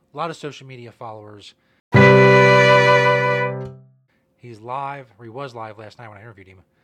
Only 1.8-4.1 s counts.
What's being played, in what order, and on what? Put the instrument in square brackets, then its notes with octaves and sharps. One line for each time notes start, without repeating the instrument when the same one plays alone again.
[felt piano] C3 G3 B6 [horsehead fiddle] B4 D5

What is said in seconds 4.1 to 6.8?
He's live, or he was live last night when I interviewed him.